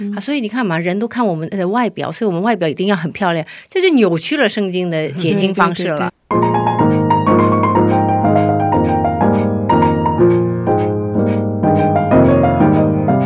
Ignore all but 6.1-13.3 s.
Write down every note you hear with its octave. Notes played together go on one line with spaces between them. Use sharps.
A#2 F3 G#3 C6
A#5
G#5
G#5
G#2 D#3 A#3 A#5
A#5
G#2 F3 A#3 C#6
C6
C#6
C6
G#2 F3 A#3 A#5
G5
G5
G#2 D#3 G#3 F5
F5
F5
G5
F2 D#3 A#3 A#5
G5
F5
G#2 G3 A#3 G#5
F2 D#3 A#3 A#5
A#5
A#5
A#2 F3 A#3
G#2 F3 G#3 G5
G#2 G3 A#3
G2 D#3 G#3 G5
G5
F5
F2 C3 D#3 A#3 D#5
C#5
F5
G#2 D#3 G3 A#3 G5
D#5
C3 G3 F5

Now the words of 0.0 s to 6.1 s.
啊，所以你看嘛，人都看我们的外表，所以我们外表一定要很漂亮，这就扭曲了圣经的解经方式了。